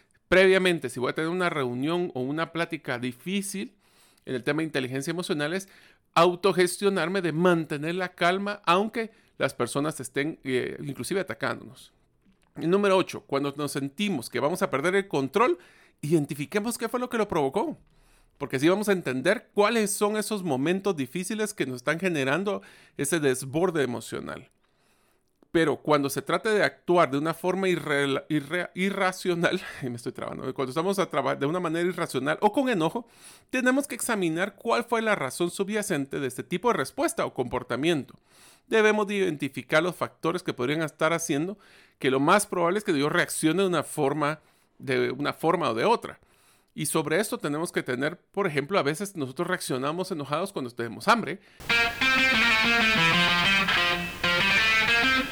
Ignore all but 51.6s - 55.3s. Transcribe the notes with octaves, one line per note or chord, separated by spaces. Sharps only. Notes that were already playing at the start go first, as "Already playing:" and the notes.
A#3
C4
C4
A3
A#3
A3
A#3
A3
E3
F3
F3
G3
F3
F3
G3
G3
A3
A#3
C4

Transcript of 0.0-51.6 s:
previamente, si voy a tener una reunión o una plática difícil en el tema de inteligencia emocional, es autogestionarme de mantener la calma aunque las personas estén eh, inclusive atacándonos. Número 8, cuando nos sentimos que vamos a perder el control, identifiquemos qué fue lo que lo provocó porque así vamos a entender cuáles son esos momentos difíciles que nos están generando ese desborde emocional. Pero cuando se trata de actuar de una forma irracional, me estoy trabando, cuando estamos a trabajar de una manera irracional o con enojo, tenemos que examinar cuál fue la razón subyacente de este tipo de respuesta o comportamiento. Debemos identificar los factores que podrían estar haciendo que lo más probable es que yo reaccione de una forma, de una forma o de otra. Y sobre esto tenemos que tener, por ejemplo, a veces nosotros reaccionamos enojados cuando tenemos hambre